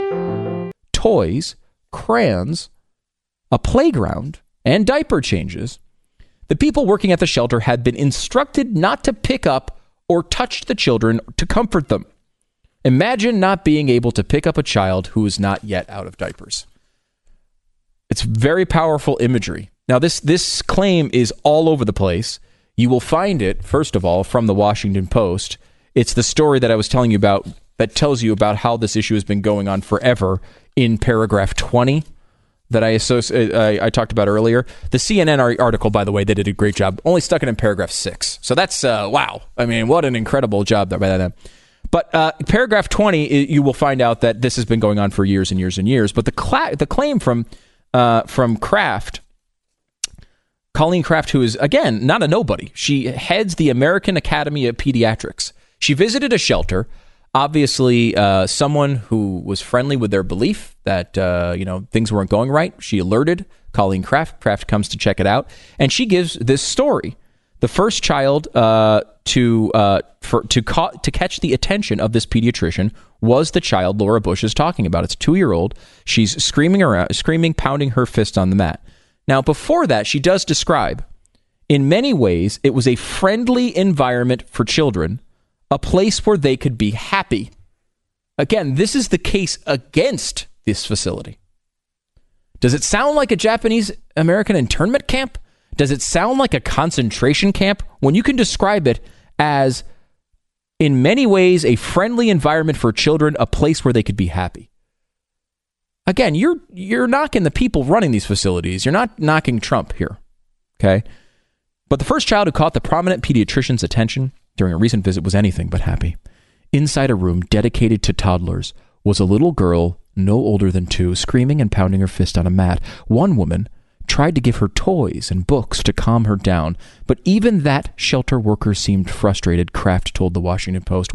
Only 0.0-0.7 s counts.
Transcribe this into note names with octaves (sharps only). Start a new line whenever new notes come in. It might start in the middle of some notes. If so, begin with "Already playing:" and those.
Already playing: G4
F3
A2
F3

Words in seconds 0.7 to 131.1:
toys, crayons, a playground, and diaper changes, the people working at the shelter had been instructed not to pick up or touch the children to comfort them. Imagine not being able to pick up a child who is not yet out of diapers. It's very powerful imagery. Now, this, this claim is all over the place, You will find it, first of all, from the Washington Post. It's the story that I was telling you about that tells you about how this issue has been going on forever in paragraph 20 that I, associ- I, I talked about earlier. The CNN article, by the way, they did a great job. Only stuck it in paragraph six. So that's, uh, wow. I mean, what an incredible job by them. But uh, paragraph 20, you will find out that this has been going on for years and years and years. But the, cla- the claim from, uh, from Kraft, Colleen Kraft, who is, again, not a nobody, she heads the American Academy of Pediatrics. She visited a shelter obviously uh, someone who was friendly with their belief that uh, you know things weren't going right. She alerted Colleen Kraft. Kraft comes to check it out, and she gives this story. The first child uh, to uh, for, to ca- to catch the attention of this pediatrician was the child Laura Bush is talking about. It's two year old. She's screaming around, screaming, pounding her fist on the mat. Now, before that, she does describe. In many ways, it was a friendly environment for children a place where they could be happy. Again, this is the case against this facility. Does it sound like a Japanese American internment camp? Does it sound like a concentration camp when you can describe it as, in many ways, a friendly environment for children, a place where they could be happy? Again, you're you're knocking the people running these facilities. You're not knocking Trump here. Okay? But the first child who caught the prominent pediatrician's attention during a recent visit was anything but happy. Inside a room dedicated to toddlers was a little girl no older than two, screaming and pounding her fist on a mat. One woman tried to give her toys and books to calm her down, but even that shelter worker seemed frustrated, Kraft told the Washington Post.